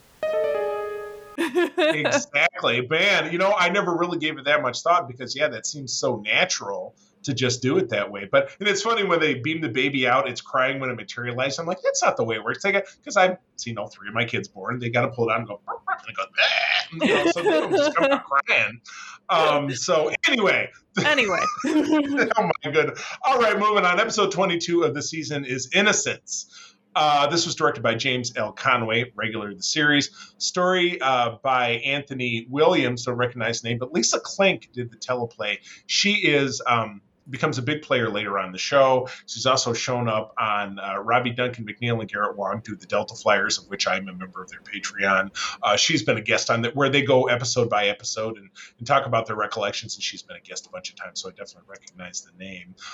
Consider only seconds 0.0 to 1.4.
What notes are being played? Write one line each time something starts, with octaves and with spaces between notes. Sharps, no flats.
D#5
A4
D5
G#4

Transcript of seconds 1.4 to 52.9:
exactly, man. You know, I never really gave it that much thought because yeah, that seems so natural to just do it that way. But and it's funny when they beam the baby out, it's crying when it materializes. I'm like, that's not the way it works. Because I've seen all three of my kids born. They got to pull it out and go, "Burp, burp," and it goes, "Ah," you know, so they just come out crying. Um, so anyway, anyway, oh my goodness. All right, moving on. Episode 22 of the season is Innocence. Uh, this was directed by James L. Conway, regular of the series. Story uh, by Anthony Williams, don't recognize the name, but Lisa Klink did the teleplay. She is um, becomes a big player later on in the show. She's also shown up on uh, Robbie Duncan McNeill and Garrett Wong do the Delta Flyers, of which I'm a member of their Patreon. Uh, she's been a guest on that, where they go episode by episode and, and talk about their recollections. And she's been a guest a bunch of times, so I definitely recognize the name.